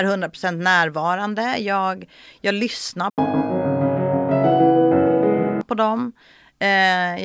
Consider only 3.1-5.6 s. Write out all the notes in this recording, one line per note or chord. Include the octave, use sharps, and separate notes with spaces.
G#1 G#5
G#1
F#3
C#3
C#3
F#3
C#3
C#3 E5
E3 F#5
E3
B3
F#2
B3
G#3
E3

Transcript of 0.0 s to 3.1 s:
100% närvarande. Jag, jag lyssnar